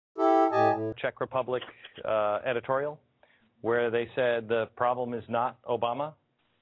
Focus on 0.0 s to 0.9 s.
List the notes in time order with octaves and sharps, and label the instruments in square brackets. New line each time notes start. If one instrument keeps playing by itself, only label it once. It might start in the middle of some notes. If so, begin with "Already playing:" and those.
[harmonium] E4 G4 A4
A2 G4 D#5 G#5 A5
A2